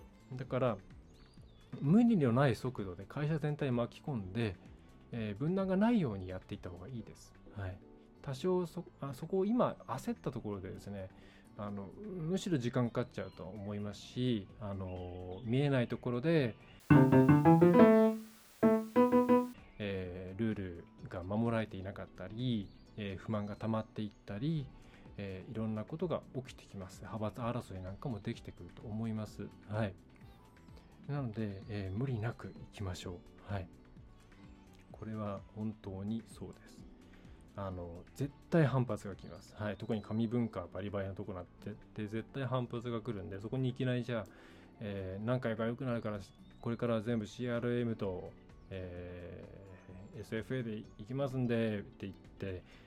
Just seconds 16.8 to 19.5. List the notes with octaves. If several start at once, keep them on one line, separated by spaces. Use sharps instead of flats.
D3
C3
C3
D3
E3
F3
B3
A3
A3
B3
B3
B3